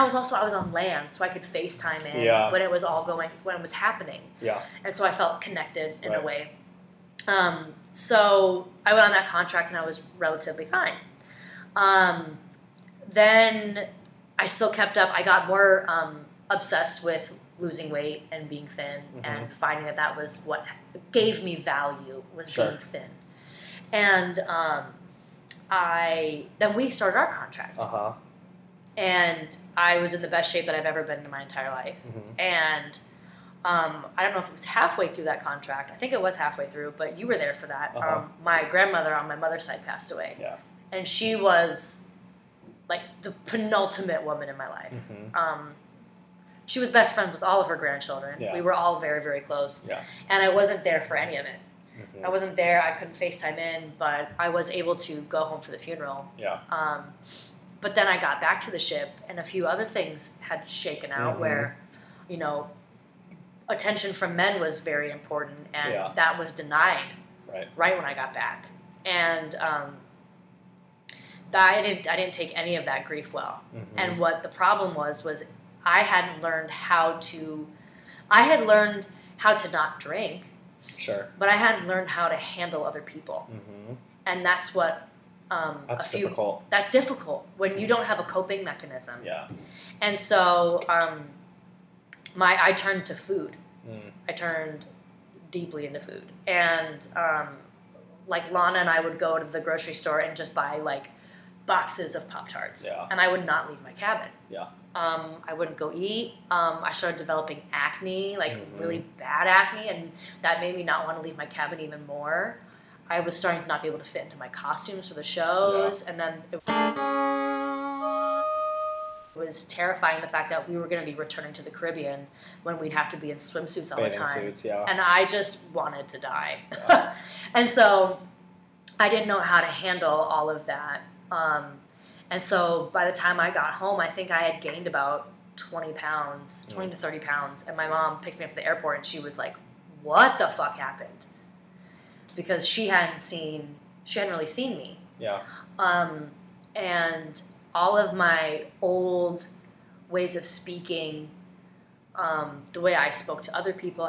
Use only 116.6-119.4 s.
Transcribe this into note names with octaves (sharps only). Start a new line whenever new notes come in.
A3 A#3 D4 G#4
C#4 G#4
D#5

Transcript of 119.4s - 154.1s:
was terrifying the fact that we were going to be returning to the Caribbean when we'd have to be in swimsuits all the time suits. Yeah. and I just wanted to die. Yeah. and so I didn't know how to handle all of that. Um, and so by the time I got home, I think I had gained about 20 pounds, 20 to 30 pounds. And my mom picked me up at the airport and she was like, What the fuck happened? Because she hadn't seen, she hadn't really seen me. Yeah. Um, and all of my old ways of speaking, um, the way I spoke to other people,